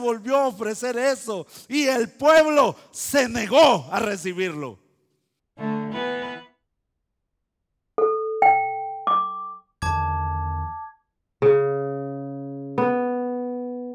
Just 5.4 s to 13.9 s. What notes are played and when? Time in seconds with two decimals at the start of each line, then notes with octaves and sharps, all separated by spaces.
5.58 D3 A3
5.92 E3 B3 B4
7.98 A4
8.42 G5
9.07 D6
9.82 E2 D3 D#3 A5 D6 G#6
11.42 C#3
12.78 B3